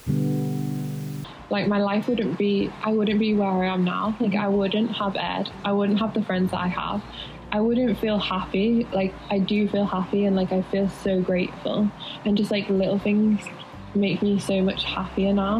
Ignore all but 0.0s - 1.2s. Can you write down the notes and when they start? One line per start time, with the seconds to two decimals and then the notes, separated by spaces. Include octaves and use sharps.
0.07 B2 D3 G3 B3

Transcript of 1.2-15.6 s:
like my life wouldn't be I wouldn't be where I am now. Like I wouldn't have Ed. I wouldn't have the friends that I have. I wouldn't feel happy. Like I do feel happy and like I feel so grateful. And just like little things make me so much happier now.